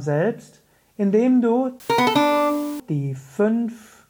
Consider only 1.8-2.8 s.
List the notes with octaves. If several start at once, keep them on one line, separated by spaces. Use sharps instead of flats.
A#4
B3
A4
D4